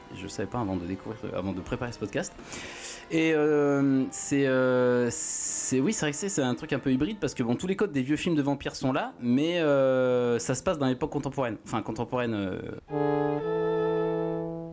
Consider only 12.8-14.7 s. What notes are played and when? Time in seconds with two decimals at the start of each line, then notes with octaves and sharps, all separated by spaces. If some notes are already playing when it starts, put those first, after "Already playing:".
12.91 D3 G#4
13.42 E3 A4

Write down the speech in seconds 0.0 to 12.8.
Je savais pas avant de découvrir, avant de préparer ce podcast. Et euh, c'est, euh, c'est, oui, c'est vrai que c'est, c'est un truc un peu hybride parce que bon, tous les codes des vieux films de vampires sont là, mais euh, ça se passe dans l'époque contemporaine, enfin contemporaine. euh,